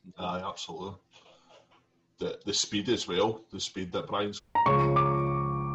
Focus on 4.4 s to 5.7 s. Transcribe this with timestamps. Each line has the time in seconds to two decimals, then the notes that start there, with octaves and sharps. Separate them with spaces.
4.55 A#5
4.66 C#2 C#3 F3 C#6
4.96 D6